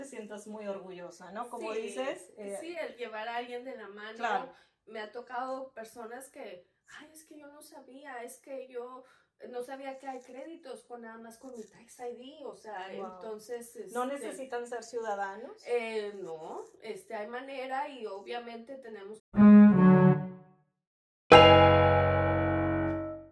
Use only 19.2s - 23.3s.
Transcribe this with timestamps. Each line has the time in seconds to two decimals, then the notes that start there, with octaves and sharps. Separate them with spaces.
19.35 G#3
19.73 D3 F#3
21.32 F#1 B4 D#5 G5 G#5 E6 C7 F7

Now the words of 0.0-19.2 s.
sientas muy orgullosa, ¿no? Como dices. Eh, sí, el llevar a alguien de la mano. Claro. Me ha tocado personas que, ay, es que yo no sabía, es que yo no sabía que hay créditos con nada más con mi Tax ID, o sea, entonces... ¿No este, necesitan ser ciudadanos? Eh, no, este, hay manera y obviamente tenemos